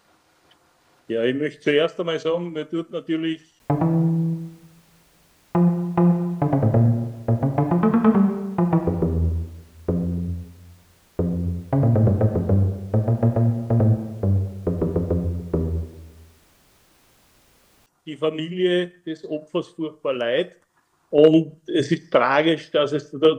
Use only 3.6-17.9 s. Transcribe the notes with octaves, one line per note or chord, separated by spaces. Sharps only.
D3
E3
F3
F3
D3
C#3
A2
A#2
A#2
C#3
D3
F3
A3
A#3
A3
G3
F3
E3
F2
E2
F2
F2
C#3
A#2
A2
G2
A2
F2
G2
A2
A#2
A#2
A#2
A#2
A2
G2
F2
E2
F2
F2
E2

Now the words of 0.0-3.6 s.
Ja, ich möchte zuerst einmal sagen, mir tut natürlich